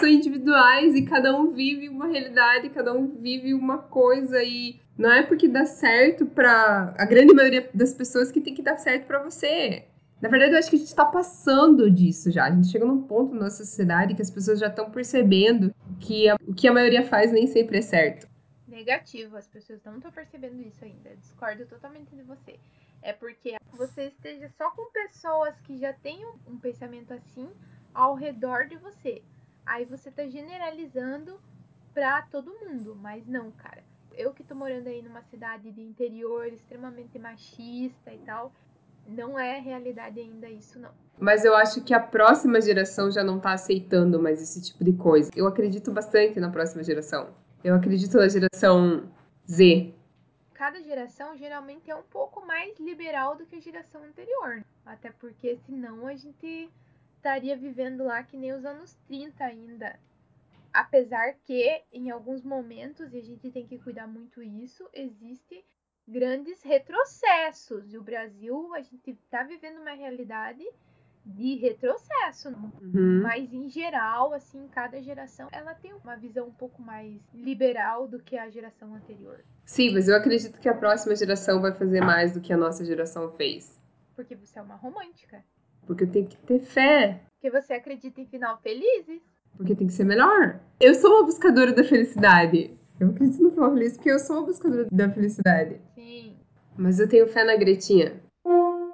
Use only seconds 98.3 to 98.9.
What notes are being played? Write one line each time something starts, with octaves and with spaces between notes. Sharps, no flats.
F4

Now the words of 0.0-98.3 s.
são individuais e cada um vive uma realidade, cada um vive uma coisa e não é porque dá certo para a grande maioria das pessoas que tem que dar certo para você. Na verdade, eu acho que a gente está passando disso já. A gente chega num ponto na nossa sociedade que as pessoas já estão percebendo que a, o que a maioria faz nem sempre é certo. Negativo, as pessoas não estão percebendo isso ainda. discordo totalmente de você é porque você esteja só com pessoas que já têm um, um pensamento assim ao redor de você. Aí você tá generalizando pra todo mundo, mas não, cara. Eu que tô morando aí numa cidade de interior extremamente machista e tal, não é realidade ainda isso, não. Mas eu acho que a próxima geração já não tá aceitando mais esse tipo de coisa. Eu acredito bastante na próxima geração. Eu acredito na geração Z, cada geração geralmente é um pouco mais liberal do que a geração anterior. Até porque senão a gente estaria vivendo lá que nem os anos 30 ainda. Apesar que em alguns momentos, e a gente tem que cuidar muito isso, existe grandes retrocessos. E o Brasil, a gente está vivendo uma realidade de retrocesso. Uhum. Mas em geral, assim, cada geração ela tem uma visão um pouco mais liberal do que a geração anterior. Sim, mas eu acredito que a próxima geração vai fazer mais do que a nossa geração fez. Porque você é uma romântica. Porque eu tenho que ter fé. Porque você acredita em final felizes. Porque tem que ser melhor. Eu sou uma buscadora da felicidade. Eu acredito no final feliz porque eu sou uma buscadora da felicidade. Sim. Mas eu tenho fé na Gretinha.